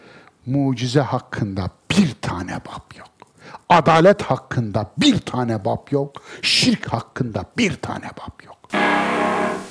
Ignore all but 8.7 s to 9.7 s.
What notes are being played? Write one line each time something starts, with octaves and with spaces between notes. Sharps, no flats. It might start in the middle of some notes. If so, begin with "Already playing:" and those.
G2 E3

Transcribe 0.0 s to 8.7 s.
Mucize hakkında bir tane bab yok. Adalet hakkında bir tane bab yok. Şirk hakkında bir tane bab yok.